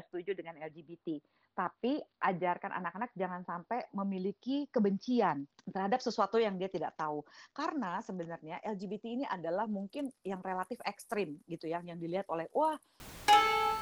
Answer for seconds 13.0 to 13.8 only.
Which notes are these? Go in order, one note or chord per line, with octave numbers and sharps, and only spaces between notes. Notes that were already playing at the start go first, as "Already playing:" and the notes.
G#4
A4